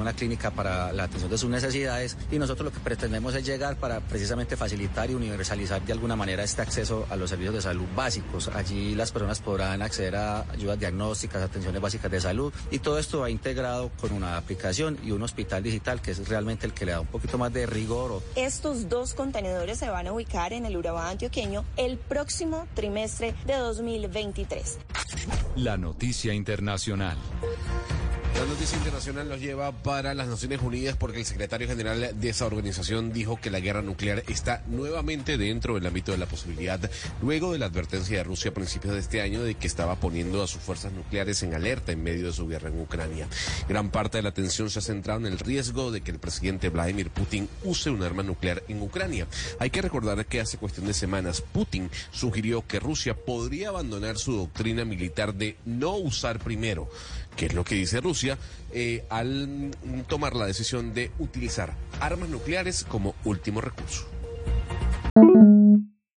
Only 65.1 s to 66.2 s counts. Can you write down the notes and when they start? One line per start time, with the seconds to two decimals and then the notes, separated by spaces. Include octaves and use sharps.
65.16 A3
65.22 E4
65.29 F#4
65.35 A3
65.41 G#3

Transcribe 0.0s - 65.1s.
una clínica para la atención de sus necesidades y nosotros lo que pretendemos es llegar para precisamente facilitar y universalizar de alguna manera este acceso a los servicios de salud básicos. Allí las personas podrán acceder a ayudas diagnósticas, atenciones básicas de salud y todo esto va integrado con una aplicación y un hospital digital que es realmente el que le da un poquito más de rigor. Estos dos contenedores se van a ubicar en el Urabá antioqueño el próximo trimestre de 2023. La noticia internacional. La noticia internacional nos lleva para las Naciones Unidas porque el secretario general de esa organización dijo que la guerra nuclear está nuevamente dentro del ámbito de la posibilidad, luego de la advertencia de Rusia a principios de este año de que estaba poniendo a sus fuerzas nucleares en alerta en medio de su guerra en Ucrania. Gran parte de la atención se ha centrado en el riesgo de que el presidente Vladimir Putin use un arma nuclear en Ucrania. Hay que recordar que hace cuestión de semanas Putin sugirió que Rusia podría abandonar su doctrina militar de no usar primero que es lo que dice Rusia, eh, al tomar la decisión de utilizar armas nucleares como último recurso